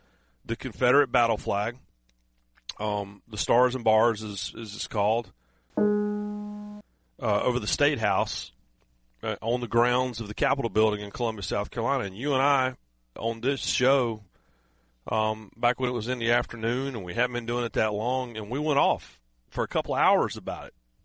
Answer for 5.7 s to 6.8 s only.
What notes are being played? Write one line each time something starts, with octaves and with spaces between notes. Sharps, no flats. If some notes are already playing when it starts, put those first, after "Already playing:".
G#3